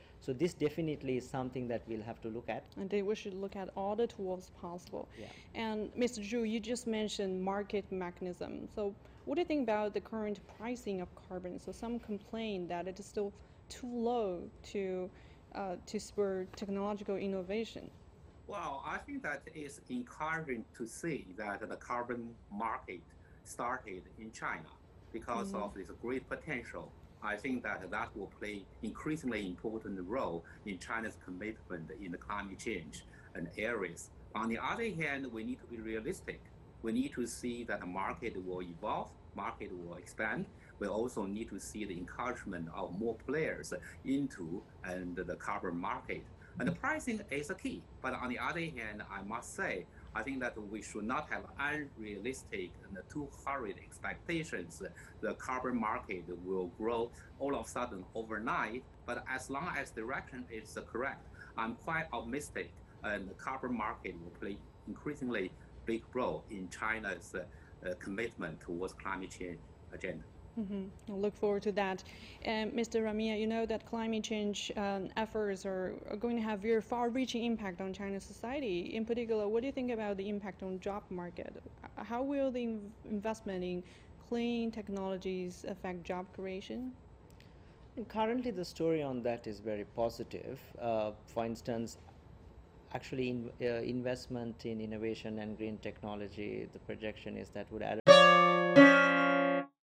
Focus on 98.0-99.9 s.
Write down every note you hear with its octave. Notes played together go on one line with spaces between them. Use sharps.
F3 C#5 D5
F3 C#4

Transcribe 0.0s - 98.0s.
So this definitely is something that we'll have to look at. And then we should look at all the tools possible. Yeah. And Mr. Zhu, you just mentioned market mechanism. So what do you think about the current pricing of carbon? So some complain that it is still too low to uh, to spur technological innovation. Well, I think that is encouraging to see that the carbon market started in China because mm-hmm. of this great potential. I think that that will play increasingly important role in China's commitment in the climate change and areas. On the other hand, we need to be realistic. We need to see that the market will evolve, market will expand. We also need to see the encouragement of more players into and the carbon market. And the pricing is a key. But on the other hand, I must say I think that we should not have unrealistic and too hurried expectations. The carbon market will grow all of a sudden overnight, but as long as the direction is correct, I'm quite optimistic and the carbon market will play increasingly big role in China's uh, commitment towards climate change agenda. Mm-hmm. I look forward to that. And Mr. Ramiah, you know that climate change um, efforts are, are, going to have very far-reaching impact on China's society. In particular, what do you think about the impact on job market? How will the investment in clean technologies affect job creation? And currently, the story on that is very positive. Uh, for instance, actually in, uh, investment in innovation and green technology, the projection is that would add